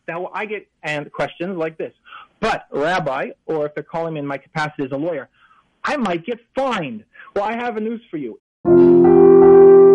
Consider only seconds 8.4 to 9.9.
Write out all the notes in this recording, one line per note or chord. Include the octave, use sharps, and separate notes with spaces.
C3 F3 F4
G4
G4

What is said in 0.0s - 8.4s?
Now I get and questions like this. But Rabbi, or if they're calling me in my capacity as a lawyer, I might get fined. Well, I have a news for you.